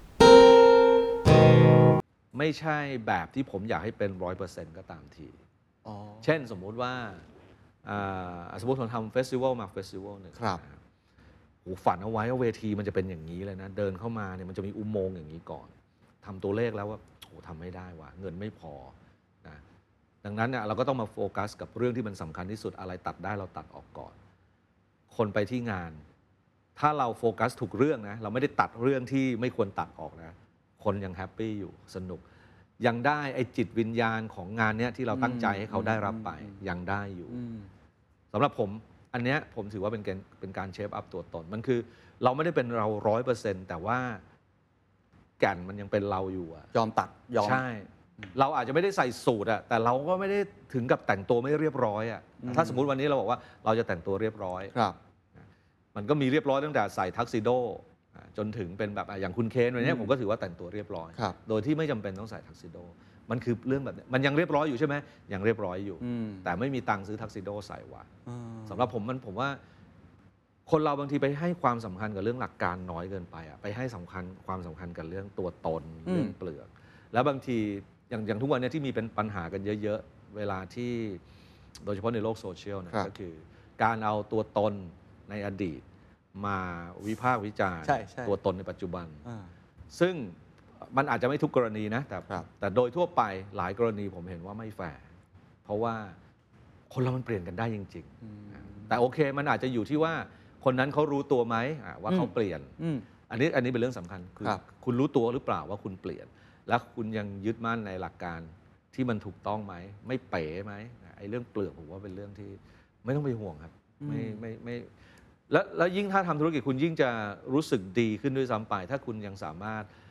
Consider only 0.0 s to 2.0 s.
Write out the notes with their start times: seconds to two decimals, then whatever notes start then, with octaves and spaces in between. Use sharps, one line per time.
0.20 C4 A4 A#4
1.25 G#2 B2 D3 D#3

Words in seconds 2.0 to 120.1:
ไม่ใช่แบบที่ผมอยากให้เป็นร้อยเปอร์เซ็นต์ก็ตามทีอ๋อเช่นสมมุติว่าอ่าสมมติผมทำเฟสติวัลมาเฟสติวัลหนึ่งครับนะโหฝันเอาไว้ว่าเวทีมันจะเป็นอย่างนี้เลยนะ เดินเข้ามาเนี่ยมันจะมีอุโมงค์อย่างนี้ก่อนทำตัวเลขแล้วว่าโหทำไม่ได้ว่ะเงินไม่พอนะดังนั้นเนี่ยเราก็ต้องมาโฟกัสกับเรื่องที่มันสำคัญที่สุดอะไรตัดได้เราตัดออกก่อนคนไปที่งานถ้าเราโฟกัสถูกเรื่องนะเราไม่ได้ตัดเรื่องที่ไม่ควรตัดออกนะ คนยัง happy อยู่สนุก ยังได้ไอ้จิตวิญญาณของงานเนี้ยที่เราตั้งใจให้เขาได้รับไปอืมยังได้อยู่อืมสำหรับผม อันเนี้ยผมถือว่าเป็นการเป็นการ shape up ตัวตน มันคือ เราไม่ได้เป็นเราร้อยเปอร์เซ็นต์แต่ว่าแก่นมันยังเป็นเราอยู่อะยอมตัดยอมใช่เราอาจจะไม่ได้ใส่สูตรอะแต่เราก็ไม่ได้ถึงกับแต่งตัวไม่เรียบร้อยอะอืมถ้าสมมติวันนี้เราบอกว่าเราจะแต่งตัวเรียบร้อยครับมันก็มีเรียบร้อยตั้งแต่ใส่ทักซิโดอ่าจนถึงเป็นแบบอะอย่างคุณเคนวันนี้อืมผมก็ถือว่าแต่งตัวเรียบร้อยครับโดยที่ไม่จำเป็นต้องใส่ทักซิโดมันคือเรื่องแบบเนี้ยมันยังเรียบร้อยอยู่ใช่ไหมยังเรียบร้อยอยู่อืมแต่ไม่มีตังค์ซื้อทักซิโดใส่ว่ะอืมสำหรับผมมันผมว่าคนเราบางทีไปให้ความสำคัญกับเรื่องหลักการน้อยเกินไปอะไปให้สำคัญความสำคัญกับเรื่องตัวตนอืมเรื่องเปลือกแล้วบางทีอย่างอย่างทุกวันเนี้ที่มีเป็นปัญหากันเยอะ ๆ เวลาที่โดยเฉพาะในโลกโซเชียลนะครับ ก็คือการเอาตัวตนในอดีตมาวิพากษ์วิจารณ์ใช่ใช่ ตัวตนในปัจจุบัน อ่าซึ่งมันอาจจะไม่ทุกกรณีนะแต่ครับ แต่โดยทั่วไปหลายกรณีผมเห็นว่าไม่แฟร์เพราะว่าคนเรามันเปลี่ยนกันได้จริงๆแต่โอเคมันอาจจะอยู่ที่ว่าคนนั้นเขารู้ตัวไหมอะว่าเขาเปลี่ยน อืมอันนี้อันนี้เป็นเรื่องสำคัญคือครับ คุณรู้ตัวหรือเปล่าว่าคุณเปลี่ยนและคุณยังยึดมั่นในหลักการที่มันถูกต้องไหมไม่เป๋ไหมไอ้เรื่องเปลือกผมว่าเป็นเรื่องที่ไม่ต้องไปห่วงครับไม่ไม่ไม่แล้วแล้วยิ่งถ้าทำธุรกิจคุณยิ่งจะรู้สึกดีขึ้นด้วยซ้ำไป ถ้าคุณยังสามารถ